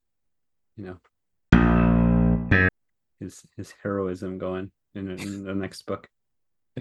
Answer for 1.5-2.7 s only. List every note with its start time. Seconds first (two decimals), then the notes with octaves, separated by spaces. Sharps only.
1.52 A#1
2.51 F#2